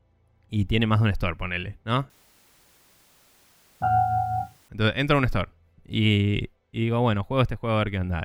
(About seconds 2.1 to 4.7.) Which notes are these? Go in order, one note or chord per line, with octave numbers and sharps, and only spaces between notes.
E2 A2 F#5 G5 F6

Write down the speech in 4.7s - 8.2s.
Entonces entro a un store y, digo, bueno, juego este juego a ver qué onda.